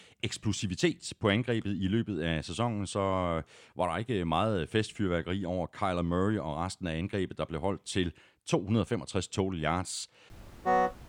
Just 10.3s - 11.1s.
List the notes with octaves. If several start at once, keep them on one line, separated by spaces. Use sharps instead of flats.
F#3 B3 F#4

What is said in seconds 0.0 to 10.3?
eksplosivitet på angrebet i løbet af sæsonen, så øh, var der ikke meget festfyrværkeri over Kyler Murray og resten af angrebet, der blev holdt til 265 total yards.